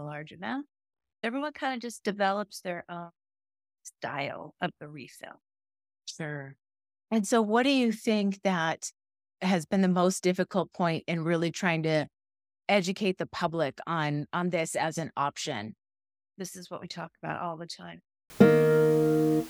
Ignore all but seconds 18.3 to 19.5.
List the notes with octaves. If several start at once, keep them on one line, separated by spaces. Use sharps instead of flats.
D#3 A#3